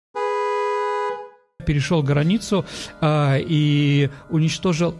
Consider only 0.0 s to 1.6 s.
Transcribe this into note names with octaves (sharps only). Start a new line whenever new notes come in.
G#4 B4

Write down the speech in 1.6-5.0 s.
перешел границу э, и уничтожил,